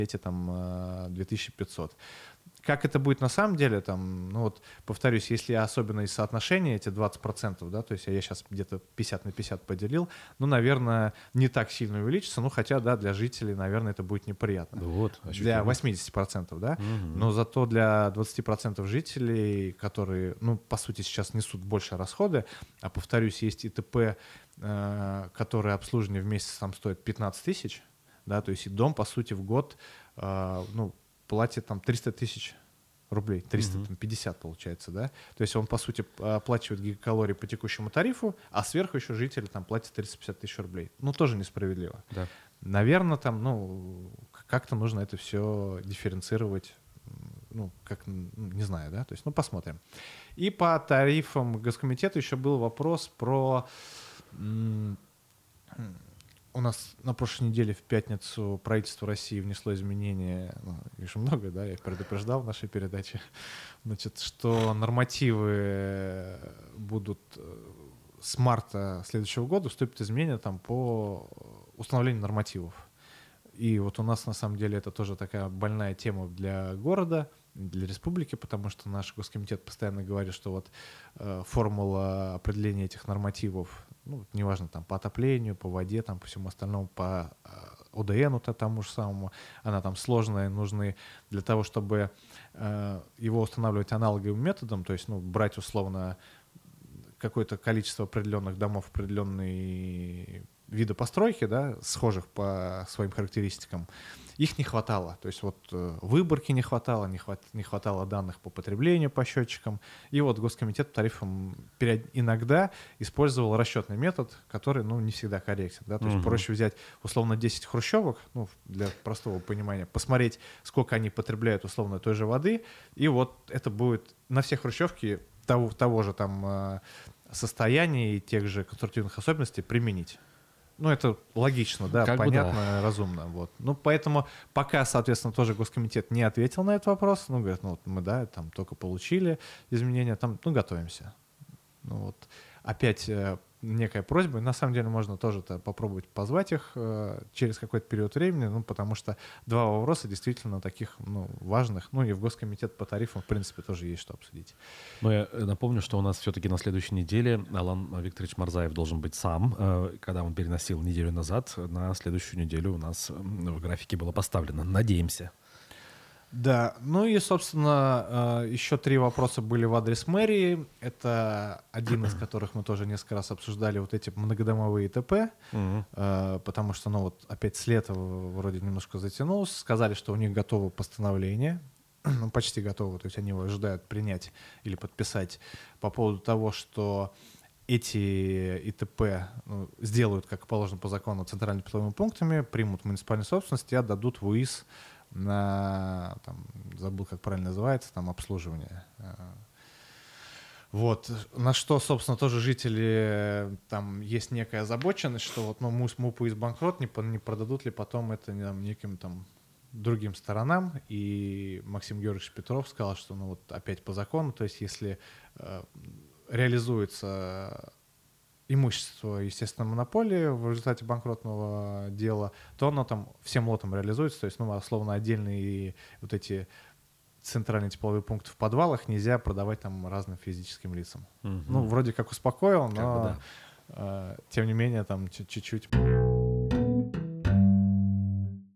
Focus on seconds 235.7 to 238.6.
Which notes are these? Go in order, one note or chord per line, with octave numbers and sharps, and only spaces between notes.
B1
D#1 B3
E3
G2 G3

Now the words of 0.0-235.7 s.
эти там 2500. Как это будет на самом деле, там, ну вот, повторюсь, если особенно из соотношения эти 20%, да, то есть я сейчас где-то 50 на 50 поделил, ну, наверное, не так сильно увеличится, ну, хотя, да, для жителей, наверное, это будет неприятно. Вот, для 80%, да, угу. но зато для 20% жителей, которые, ну, по сути, сейчас несут больше расходы, а, повторюсь, есть ИТП, э, которые обслуживание в месяц там стоит 15 тысяч, да, то есть и дом, по сути, в год, э, ну, платит там 300 тысяч рублей, 350 угу. получается, да. То есть он, по сути, оплачивает гигакалории по текущему тарифу, а сверху еще жители там платят 350 тысяч рублей. Ну, тоже несправедливо. Да. Наверное, там, ну, как-то нужно это все дифференцировать, ну, как, ну, не знаю, да, то есть, ну, посмотрим. И по тарифам Госкомитета еще был вопрос про у нас на прошлой неделе в пятницу правительство России внесло изменения, ну, вижу много, да, я предупреждал в нашей передаче, значит, что нормативы будут э, с марта следующего года вступят изменения там по установлению нормативов. И вот у нас на самом деле это тоже такая больная тема для города, для республики, потому что наш госкомитет постоянно говорит, что вот э, формула определения этих нормативов, ну, неважно, там, по отоплению, по воде, там, по всему остальному, по э, ОДН-то тому же самому, она там сложная, нужны для того, чтобы э, его устанавливать аналоговым методом, то есть, ну, брать условно какое-то количество определенных домов, определенные вида постройки, да, схожих по своим характеристикам, их не хватало. То есть вот э, выборки не хватало, не, хват, не хватало данных по потреблению по счетчикам. И вот Госкомитет по тарифам иногда использовал расчетный метод, который ну, не всегда корректен. Да? То угу. есть проще взять условно 10 хрущевок, ну, для простого понимания, посмотреть, сколько они потребляют условно той же воды, и вот это будет на все хрущевки того, того же там э, состояния и тех же конструктивных особенностей применить. Ну, это логично, да, как понятно, да. разумно. Вот. Ну, поэтому пока, соответственно, тоже Госкомитет не ответил на этот вопрос. Ну, говорят, ну, вот мы, да, там только получили изменения, там, ну, готовимся. Ну, вот. Опять э, некая просьба. На самом деле можно тоже -то попробовать позвать их э, через какой-то период времени, ну, потому что два вопроса действительно таких ну, важных. Ну и в Госкомитет по тарифам, в принципе, тоже есть что обсудить. Но я э, напомню, что у нас все-таки на следующей неделе Алан Викторович Марзаев должен быть сам. Э, когда он переносил неделю назад, на следующую неделю у нас в графике было поставлено. Надеемся. Да, ну и, собственно, э, еще три вопроса были в адрес мэрии. Это один из которых мы тоже несколько раз обсуждали, вот эти многодомовые ТП, угу. потому что, ну вот, опять с лета вроде немножко затянулось. Сказали, что у них готово постановление, ну, почти готово, то есть они его ожидают принять или подписать по поводу того, что эти ИТП ну, сделают, как положено по закону, центральными питомыми пунктами, примут муниципальную собственность и отдадут в УИС на, там, забыл, как правильно называется, там обслуживание. Э, вот, на что, собственно, тоже жители, там есть некая озабоченность, что вот, ну, МУС, МУПу из банкрот, не, не продадут ли потом это там, неким там другим сторонам, и Максим Георгиевич Петров сказал, что ну вот опять по закону, то есть если э, реализуется имущество, естественно, монополии в результате банкротного дела, то оно там всем лотом реализуется, то есть, ну, условно, отдельные вот эти центральные тепловые пункты в подвалах нельзя продавать там разным физическим лицам. Угу. Ну, вроде как успокоил, но... Как бы, да. Uh, тем не менее, там чуть-чуть